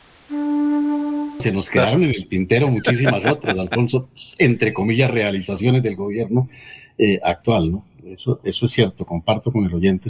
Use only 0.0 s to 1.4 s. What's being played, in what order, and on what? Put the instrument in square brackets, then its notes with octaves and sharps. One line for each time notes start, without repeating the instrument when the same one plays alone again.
[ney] D4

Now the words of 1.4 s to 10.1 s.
se nos quedaron en el tintero muchísimas otras, Alfonso, entre comillas, realizaciones del gobierno eh, actual. ¿no? Eso, eso es cierto, comparto con el oyente